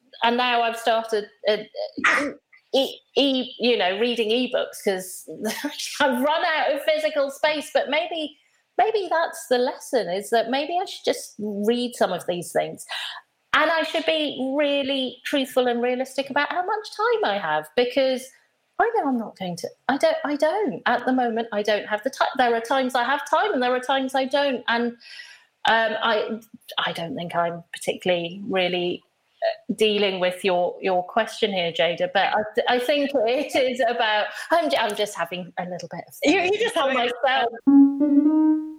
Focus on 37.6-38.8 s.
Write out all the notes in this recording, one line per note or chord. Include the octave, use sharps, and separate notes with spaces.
C#4
D4
C#4
D4
D#4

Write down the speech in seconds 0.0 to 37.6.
and now I've started. Uh, E, you know reading ebooks because I've run out of physical space but maybe maybe that's the lesson is that maybe I should just read some of these things and I should be really truthful and realistic about how much time I have because I know I'm not going to. I don't. I don't at the moment. I don't have the time. There are times I have time, and there are times I don't. And um, I, I don't think I'm particularly really uh, dealing with your your question here, Jada. But I, I think it is about. I'm, I'm just having a little bit of. You're, you're just having myself